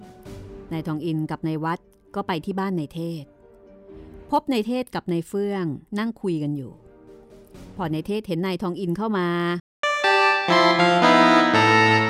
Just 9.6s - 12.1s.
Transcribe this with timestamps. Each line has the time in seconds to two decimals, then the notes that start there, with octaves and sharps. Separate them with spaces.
9.83 D5
10.04 G4 A5
10.48 F3 E4 C6
10.78 F3 F5
11.02 B3 D#4 E4
11.54 A2 A4 A#5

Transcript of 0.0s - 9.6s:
นายทองอินกับนายวัดก็ไปที่บ้านนายเทศพบนายเทศกับนายเฟื่องนั่งคุยกันอยู่พอนายเทศเห็นนายทองอินเข้ามา